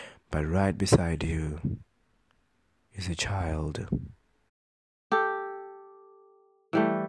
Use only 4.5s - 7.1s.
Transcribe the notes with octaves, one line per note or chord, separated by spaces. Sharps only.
G4 A4
E3 G3 A3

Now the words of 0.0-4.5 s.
But right beside you is a child.